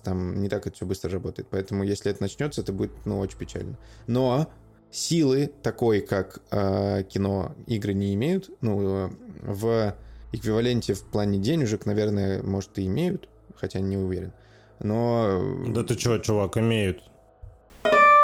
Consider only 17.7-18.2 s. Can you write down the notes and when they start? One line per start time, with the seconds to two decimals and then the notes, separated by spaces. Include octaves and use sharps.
17.85 D#5
17.92 D5